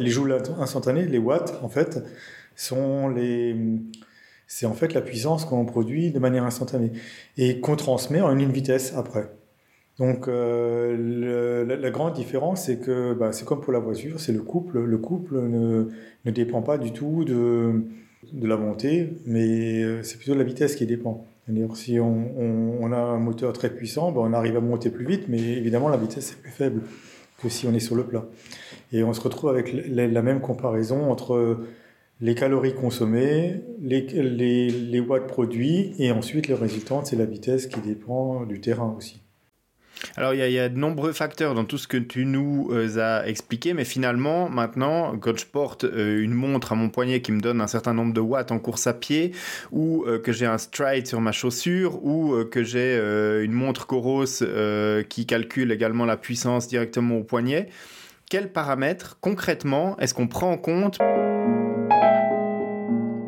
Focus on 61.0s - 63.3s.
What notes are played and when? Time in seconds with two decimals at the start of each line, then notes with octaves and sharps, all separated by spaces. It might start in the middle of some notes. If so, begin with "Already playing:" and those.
Already playing: G#3 G#4 A#4 C#5 E5 F5
61.16 G#3
61.44 A#2
61.74 A#2
61.91 G#5
62.01 G#3 E5 G5
62.31 G#3
62.60 G#3
62.88 A#2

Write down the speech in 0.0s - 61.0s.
les joules instantanés, les watts, en fait, sont les, c'est en fait la puissance qu'on produit de manière instantanée et qu'on transmet en une vitesse après. Donc euh, la, grande différence, c'est que bah, c'est comme pour la voiture, c'est le couple. Le couple ne, ne dépend pas du tout de, de la montée, mais euh, c'est plutôt de la vitesse qui dépend si on, a un moteur très puissant, ben, on arrive à monter plus vite, mais évidemment la vitesse est plus faible que si on est sur le plat. Et on se retrouve avec la même comparaison entre les calories consommées, les, les watts produits, et ensuite le résultat, c'est la vitesse qui dépend du terrain aussi. Alors, il y, a, de nombreux facteurs dans tout ce que tu nous euh, as expliqué, mais finalement, maintenant, quand je porte euh, une montre à mon poignet qui me donne un certain nombre de watts en course à pied, ou euh, que j'ai un stride sur ma chaussure, ou que j'ai une montre Coros qui calcule également la puissance directement au poignet, quels paramètres concrètement est-ce qu'on prend en compte